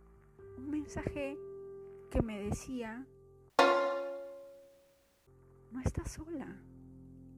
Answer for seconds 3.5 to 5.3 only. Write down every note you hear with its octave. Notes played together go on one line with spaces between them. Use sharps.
C#4 F4